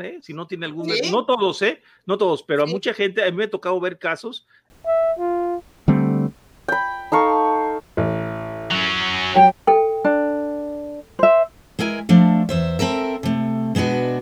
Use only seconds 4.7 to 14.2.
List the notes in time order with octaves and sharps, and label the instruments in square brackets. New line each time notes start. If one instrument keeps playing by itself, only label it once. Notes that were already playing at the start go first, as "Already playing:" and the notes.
[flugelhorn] E5
F4
[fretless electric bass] D3 G3 A3 C4
[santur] G5 B5
D#4 A4 F5 C#6
[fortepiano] A1
[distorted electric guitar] F#3 C#4
[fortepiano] F#3 [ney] G5
[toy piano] A4 G5
[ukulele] D4
C5 E5
[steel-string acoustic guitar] G#3 E4 A#4 G#5
F3 A3 D4
E2 C5 E5
C4 A4 A#4 E5
C3 A3
B2 G#3 B3 D4 F#4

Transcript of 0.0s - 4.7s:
¿eh? Si no tiene algún, no todos, ¿eh? No todos, pero a mucha gente, a mí me ha tocado ver casos.